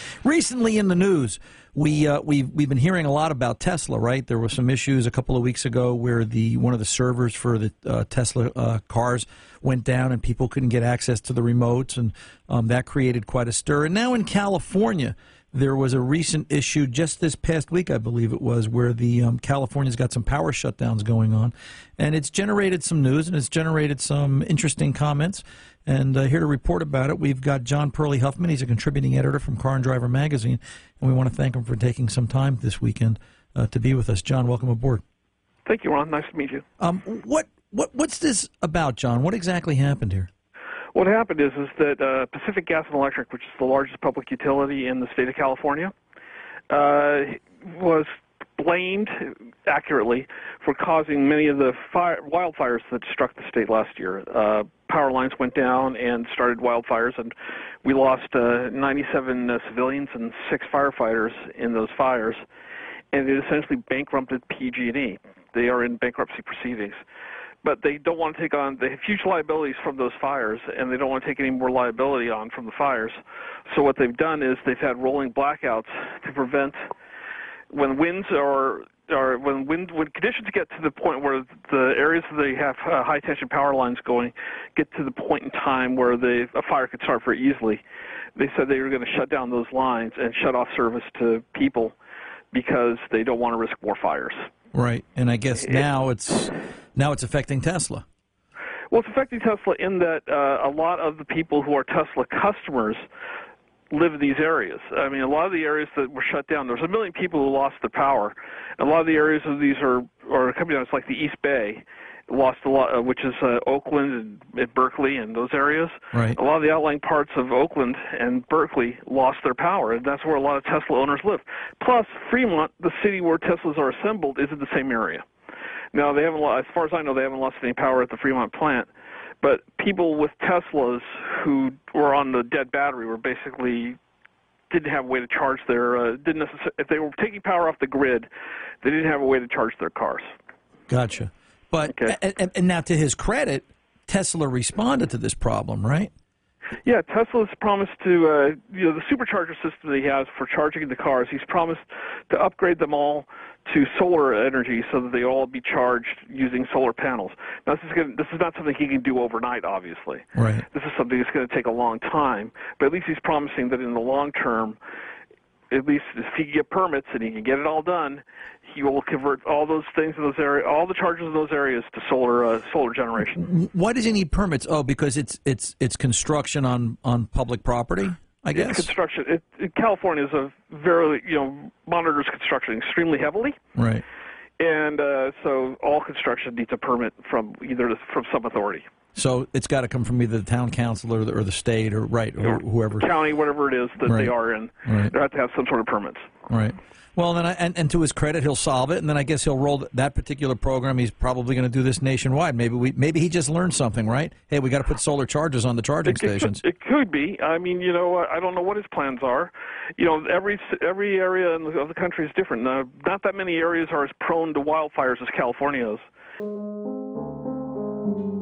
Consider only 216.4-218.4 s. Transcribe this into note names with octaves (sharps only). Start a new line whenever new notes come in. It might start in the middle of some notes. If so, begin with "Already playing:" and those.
Already playing: G#3
G#3
C4
D2
C4
G#3
G2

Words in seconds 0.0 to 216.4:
Recently in the news, we uh, we've we've been hearing a lot about Tesla, right? There were some issues a couple of weeks ago where the one of the servers for the uh, Tesla uh, cars went down and people couldn't get access to the remotes, and um, that created quite a stir. And now in California, there was a recent issue just this past week, I believe it was, where the um, California's got some power shutdowns going on, and it's generated some news and it's generated some interesting comments. And uh, here to report about it, we've got John Pearley Huffman. He's a contributing editor from Car and Driver magazine, and we want to thank him for taking some time this weekend uh, to be with us. John, welcome aboard. Thank you, Ron. Nice to meet you. Um, what what what's this about, John? What exactly happened here? What happened is is that uh, Pacific Gas and Electric, which is the largest public utility in the state of California, uh, was blamed accurately for causing many of the fire, wildfires that struck the state last year. Uh, power lines went down and started wildfires, and we lost uh, 97 uh, civilians and six firefighters in those fires, and it essentially bankrupted PG&E. They are in bankruptcy proceedings but they don't want to take on the huge liabilities from those fires, and they don't want to take any more liability on from the fires. So what they've done is they've had rolling blackouts to prevent when winds are or when wind when conditions get to the point where the areas that they have uh, high tension power lines going get to the point in time where the a fire could start very easily. They said they were going to shut down those lines and shut off service to people because they don't want to risk more fires. Right, and I guess now it's now it's affecting Tesla. Well, it's affecting Tesla in that uh, a lot of the people who are Tesla customers live in these areas. I mean, a lot of the areas that were shut down, there's a million people who lost their power. And a lot of the areas of these are are coming down. It's like the East Bay lost a lot, uh, which is uh, Oakland and, and Berkeley and those areas. Right. A lot of the outlying parts of Oakland and Berkeley lost their power, and that's where a lot of Tesla owners live. Plus, Fremont, the city where Teslas are assembled, is in the same area. Now, they haven't, as far as I know, they haven't lost any power at the Fremont plant. But people with Teslas who were on the dead battery were basically didn't have a way to charge their uh, didn't necessarily if they were taking power off the grid, they didn't have a way to charge their cars. Gotcha. But Okay. and, and now, to his credit, Tesla responded to this problem, right? Yeah, Tesla's promised to, uh, you know, the supercharger system that he has for charging the cars. He's promised to upgrade them all to solar energy so that they all be charged using solar panels. Now, this is gonna, this is not something he can do overnight, obviously. Right. This is something that's going to take a long time. But at least he's promising that in the long term, at least if he can get permits and he can get it all done, he will convert all those things in those areas, all the charges in those areas to solar uh, solar generation. Why does he need permits? Oh, because it's it's it's construction on on public property. I It's guess. construction. It, it, California is a very you know monitors construction extremely heavily, Right. and uh, so all construction needs a permit from either from some authority, So it's got to come from either the town council or the, or the state or right or whoever. county, whatever it is that Right. they are in. Right. They have to have some sort of permits. Right. Well, then, I, and, and to his credit, he'll solve it, and then I guess he'll roll that particular program. He's probably going to do this nationwide. Maybe we, maybe he just learned something, right? Hey, we got to put solar charges on the charging It could- stations. It could be. I mean, you know, I don't know what his plans are. You know, every every area of the country is different. Uh, not that many areas are as prone to wildfires as California is,